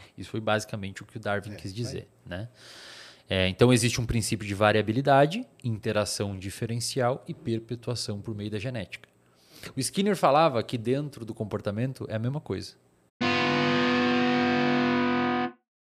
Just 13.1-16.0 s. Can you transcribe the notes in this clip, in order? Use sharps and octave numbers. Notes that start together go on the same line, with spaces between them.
B3 F4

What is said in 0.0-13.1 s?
Isso foi basicamente o que o Darwin é, quis dizer, né? É, então existe um princípio de variabilidade, interação diferencial e perpetuação por meio da genética. O Skinner falava que dentro do comportamento é a mesma coisa.